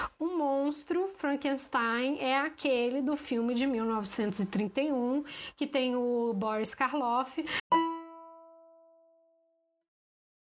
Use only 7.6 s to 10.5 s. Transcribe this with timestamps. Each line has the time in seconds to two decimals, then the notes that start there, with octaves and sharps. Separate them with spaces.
7.72 E4 B5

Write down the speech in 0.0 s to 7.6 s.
o monstro Frankenstein é aquele do filme de 1931, que tem o Boris Karloff